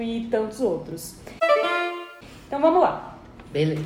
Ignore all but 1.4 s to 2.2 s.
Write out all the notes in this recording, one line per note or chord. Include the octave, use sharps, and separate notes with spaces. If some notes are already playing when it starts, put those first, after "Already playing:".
E5
D5
A4
F4